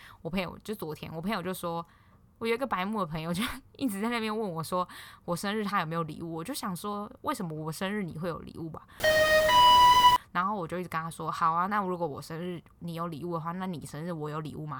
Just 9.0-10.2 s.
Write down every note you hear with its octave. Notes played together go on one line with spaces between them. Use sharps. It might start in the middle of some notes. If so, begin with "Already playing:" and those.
D#5
B5